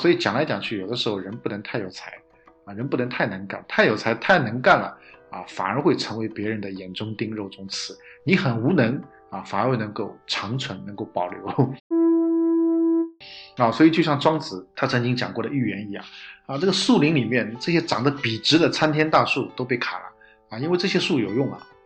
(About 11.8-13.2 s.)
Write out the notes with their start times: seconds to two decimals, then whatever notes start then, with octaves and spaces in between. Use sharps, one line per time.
11.90 E4